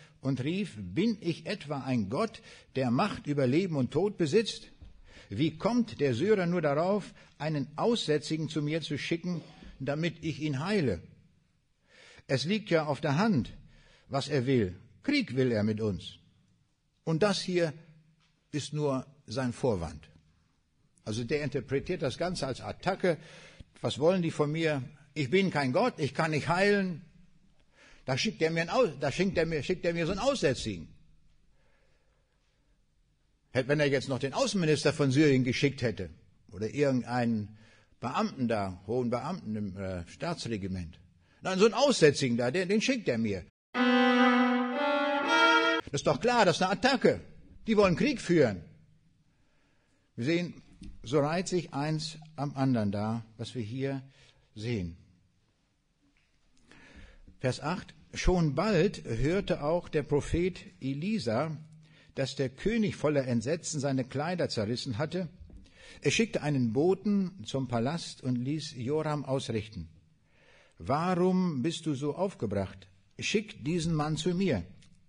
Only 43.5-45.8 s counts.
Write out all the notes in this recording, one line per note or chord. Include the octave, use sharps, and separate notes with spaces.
B3 C4
C#4 D4
E4 A#4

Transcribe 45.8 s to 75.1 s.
Das ist doch klar, das ist eine Attacke. Die wollen Krieg führen. Wir sehen, so reiht sich eins am anderen da, was wir hier sehen. Vers 8. Schon bald hörte auch der Prophet Elisa, dass der König voller Entsetzen seine Kleider zerrissen hatte. Er schickte einen Boten zum Palast und ließ Joram ausrichten. Warum bist du so aufgebracht? Schick diesen Mann zu mir.